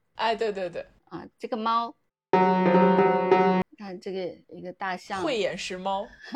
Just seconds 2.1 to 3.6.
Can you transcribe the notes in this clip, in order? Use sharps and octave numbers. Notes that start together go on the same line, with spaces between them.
F#3
F3
F#3
G3
F#3
F#3